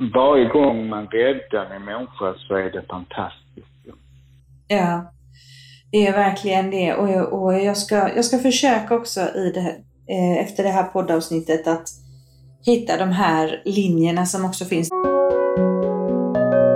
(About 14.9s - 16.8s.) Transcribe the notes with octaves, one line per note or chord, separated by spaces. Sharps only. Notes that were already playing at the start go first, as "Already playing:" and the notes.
Already playing: F#4
C#4 C#5
B4
F#3
G#4
B3
B2 D#5
C#5
B2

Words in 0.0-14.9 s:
Varje gång man räddar en människa så är det fantastiskt. Ja, det är verkligen det. Och, och jag, ska, jag ska försöka också i det, eh, efter det här poddavsnittet att hitta de här linjerna som också finns.